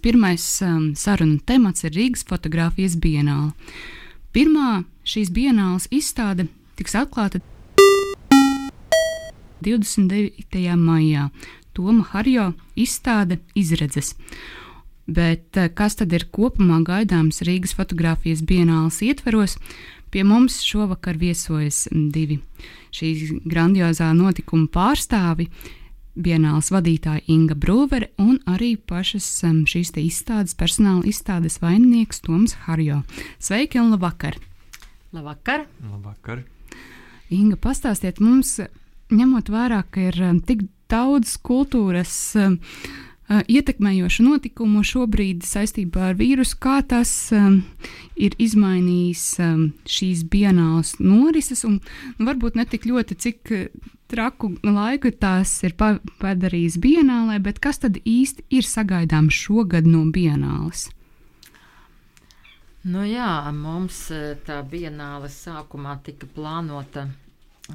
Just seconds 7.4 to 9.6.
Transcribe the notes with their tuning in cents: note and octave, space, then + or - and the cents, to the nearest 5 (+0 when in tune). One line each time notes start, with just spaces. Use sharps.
G4 +15
C#4 -30
E5 -35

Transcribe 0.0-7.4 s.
pirmais um, sarunu temats ir Rīgas fotografijas bienāla. Pirmā šīs bienāles izstāde tiks atklāta